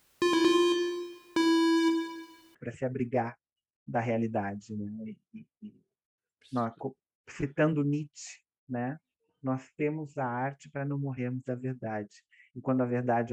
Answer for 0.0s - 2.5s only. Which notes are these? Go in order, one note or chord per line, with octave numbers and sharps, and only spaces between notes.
F4
E4
F4
E4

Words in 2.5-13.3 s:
para se abrigar da realidade, né? E, e, nós, citando Nietzsche, né? Nós temos a arte para não morrermos da verdade. E quando a verdade